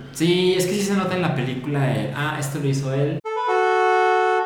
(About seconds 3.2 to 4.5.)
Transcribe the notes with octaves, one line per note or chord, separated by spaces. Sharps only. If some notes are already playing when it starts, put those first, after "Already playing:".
A4
B4
F#4 A4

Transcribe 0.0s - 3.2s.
Sí, es que sí se nota en la película el, ah, esto lo hizo él,